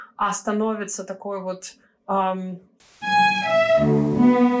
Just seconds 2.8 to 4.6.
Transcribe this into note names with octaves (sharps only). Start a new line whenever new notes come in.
G#5
E5
D2
B3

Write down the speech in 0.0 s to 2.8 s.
а становится такой вот эм,